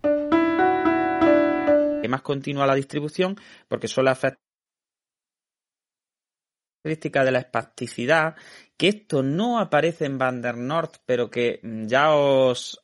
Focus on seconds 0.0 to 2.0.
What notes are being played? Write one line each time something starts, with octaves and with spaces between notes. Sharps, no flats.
D4
E4
F#4
E4
E4
D4
D4